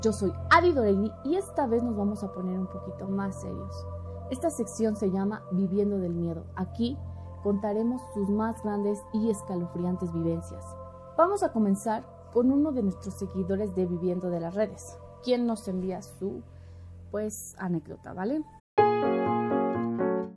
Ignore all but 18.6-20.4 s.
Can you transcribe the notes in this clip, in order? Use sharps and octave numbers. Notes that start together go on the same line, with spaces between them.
A#2 G#4 G#5
F#3 A#3 C#4
A#2
F#3 A#3 C#4
A#2
F#3 A3 C#4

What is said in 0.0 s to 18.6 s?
Yo soy Adi Doreidy y esta vez nos vamos a poner un poquito más serios. Esta sección se llama Viviendo del Miedo. Aquí contaremos sus más grandes y escalofriantes vivencias. Vamos a comenzar con uno de nuestros seguidores de Viviendo de las Redes, quien nos envía su pues anécdota, ¿vale?